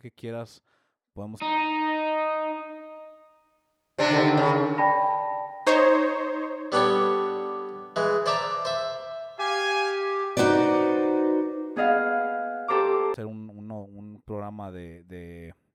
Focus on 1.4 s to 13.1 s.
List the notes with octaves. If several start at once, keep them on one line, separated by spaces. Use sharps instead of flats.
D#4
C3 C4 D4
D3 D#3
C#3
D5 G5 A5 B5 A#6
D#4 C5 C#5
G3 B3 D4 G4 A4 C#5
E3 G#3
C5 D5 E5 A5 A#5
C5 E5
G4 F5 G#5
D#4 F#4 B4 C5 D5
B3 G#4 B4 D#5 F5 F#5
G4 A4 C5 A#5 D6